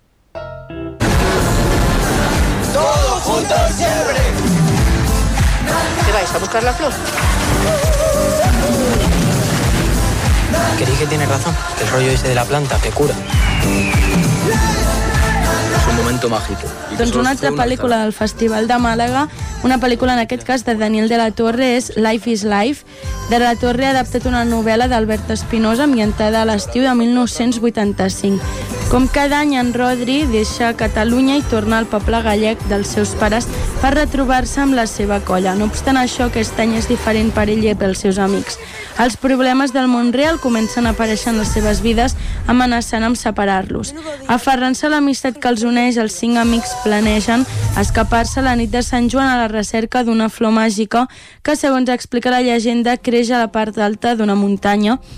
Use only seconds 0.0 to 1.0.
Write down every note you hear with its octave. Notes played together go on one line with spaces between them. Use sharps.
F1 A#4 D#5 E5
D2 A2 C3 E3 E4